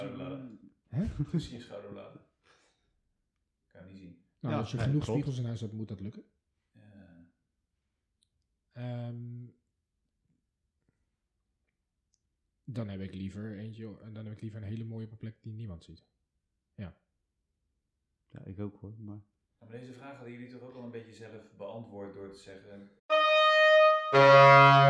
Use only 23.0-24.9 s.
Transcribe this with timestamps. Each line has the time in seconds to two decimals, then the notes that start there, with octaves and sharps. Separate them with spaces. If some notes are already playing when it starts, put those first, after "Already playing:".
23.11 D#5
24.13 C#3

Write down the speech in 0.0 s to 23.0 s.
schouderbladen. Hè? Tussen je schouderbladen. Kan niet zien. Nou, Ja, als je genoeg klopt. spiegels in huis hebt, moet dat lukken. Ja. Ehm, dan heb ik liever eentje, en dan heb ik liever een hele mooie op een plek die niemand ziet. Ja, ik ook hoor. Maar... Maar deze vraag hadden jullie toch ook al een beetje zelf beantwoord door te zeggen